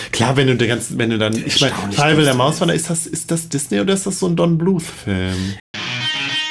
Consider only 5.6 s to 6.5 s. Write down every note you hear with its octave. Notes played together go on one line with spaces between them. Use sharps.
G#2 F3
B2
D#4
C#3
D#4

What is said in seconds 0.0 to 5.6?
Klar, wenn du der ganze, wenn du dann, ich meine, Feibel der Mauswanderer, ist das, ist das Disney oder ist das so ein Don Bluth-Film?